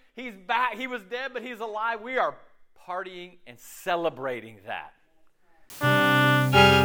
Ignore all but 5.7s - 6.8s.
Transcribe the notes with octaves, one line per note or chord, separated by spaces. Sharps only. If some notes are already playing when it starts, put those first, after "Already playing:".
C3 G3 D4
F2 G3 G4 G#4 G#5 F6